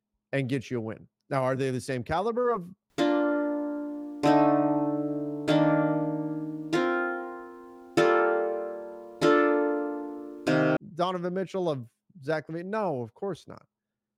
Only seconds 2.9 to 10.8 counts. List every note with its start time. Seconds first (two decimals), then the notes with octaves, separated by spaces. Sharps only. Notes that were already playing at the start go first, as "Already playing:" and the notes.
2.98 A#3 D4 F4
4.23 D3 A3 D#4
5.48 D#3 A#3 D4
6.73 C4 F4 A#4
7.97 G3 A#3 F4 A4
9.21 A#3 D4 F4 A4
10.47 C3 D#3 A#3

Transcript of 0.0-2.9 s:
and get you a win? Now, are they the same caliber of